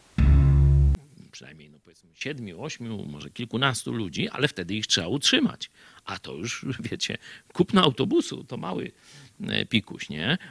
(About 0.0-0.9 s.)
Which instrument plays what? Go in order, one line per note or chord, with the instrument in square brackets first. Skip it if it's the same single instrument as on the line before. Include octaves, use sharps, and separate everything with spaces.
[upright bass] C#2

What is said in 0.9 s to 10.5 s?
Przynajmniej no powiedzmy siedmiu, ośmiu, może kilkunastu ludzi, ale wtedy ich trzeba utrzymać. A to już, wiecie, kupno autobusu to mały pikuś, nie?